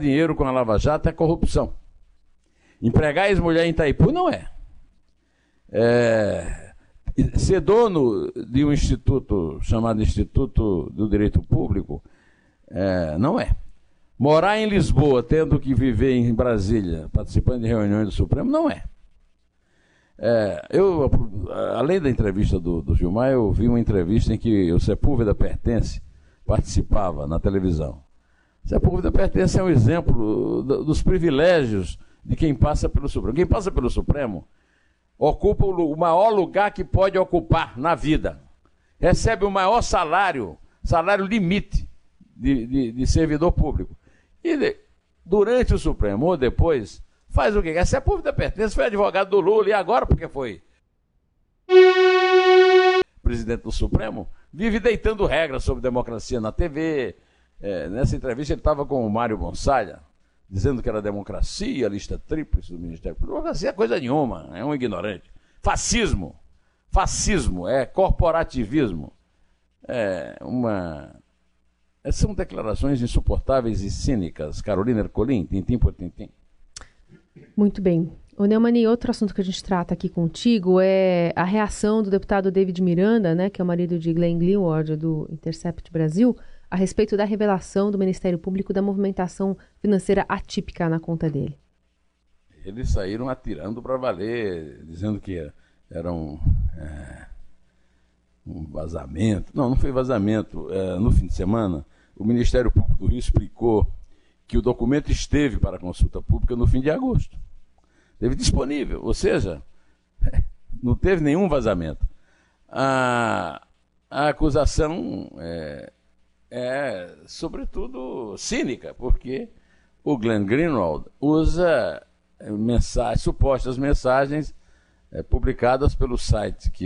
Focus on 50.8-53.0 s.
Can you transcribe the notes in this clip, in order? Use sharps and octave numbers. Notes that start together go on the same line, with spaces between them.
F#4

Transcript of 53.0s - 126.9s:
presidente do Supremo, vive deitando regras sobre democracia na TV. É, nessa entrevista ele estava com o Mário Gonçalves, dizendo que era democracia, lista tríplice do Ministério Público. Democracia é coisa nenhuma, é um ignorante. Fascismo. Fascismo é corporativismo. É uma. São declarações insuportáveis e cínicas. Carolina Ercolim, tintim por tintim. Muito bem. O Neumani, outro assunto que a gente trata aqui contigo é a reação do deputado David Miranda, né, que é o marido de Glenn Greenwald, do Intercept Brasil, a respeito da revelação do Ministério Público da movimentação financeira atípica na conta dele. Eles saíram atirando para valer, dizendo que era um, é, um vazamento. Não, não foi vazamento. É, no fim de semana, o Ministério Público do Rio explicou que o documento esteve para consulta pública no fim de agosto. Esteve disponível, ou seja, não teve nenhum vazamento. A, a acusação é, é, sobretudo, cínica, porque o Glenn Greenwald usa mensagens, supostas mensagens é, publicadas pelo site que